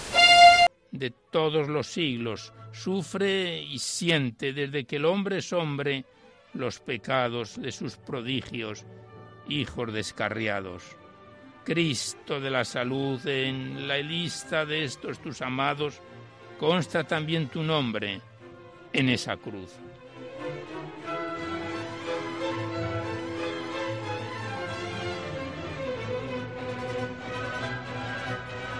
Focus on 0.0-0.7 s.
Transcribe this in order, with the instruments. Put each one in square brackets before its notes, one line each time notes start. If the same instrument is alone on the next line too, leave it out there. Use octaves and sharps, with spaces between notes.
[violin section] F5